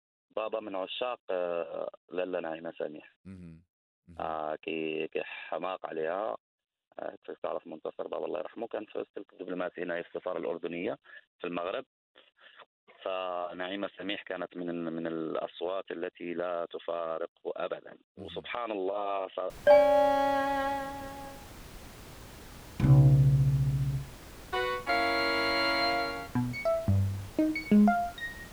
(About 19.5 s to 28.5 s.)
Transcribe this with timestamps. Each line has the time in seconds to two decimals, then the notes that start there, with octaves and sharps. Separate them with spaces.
19.67 C#4 D5 G#5
22.80 B1 C#3
24.53 F#4 B4
24.87 A#3 C#4 E4 A#4 C#5 F5
26.35 B2
26.53 C#7
26.65 E5
26.88 G2
27.39 D#4
27.55 C#7
27.71 G#3
27.88 F5
28.18 A#6